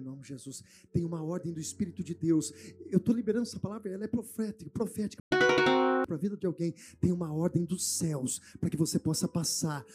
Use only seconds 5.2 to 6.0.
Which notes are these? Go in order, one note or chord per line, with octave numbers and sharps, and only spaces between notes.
F#4
B4
A#4
F#4
C4